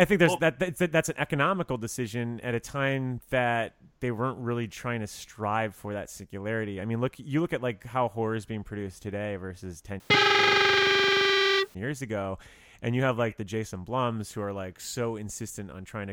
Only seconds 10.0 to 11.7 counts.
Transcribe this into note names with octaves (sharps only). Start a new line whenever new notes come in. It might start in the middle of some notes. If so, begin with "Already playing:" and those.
G4 G#4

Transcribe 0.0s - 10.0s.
I, I think there's that that's, that's an economical decision at a time that they weren't really trying to strive for that singularity. I mean, look, you look at like how horror is being produced today versus ten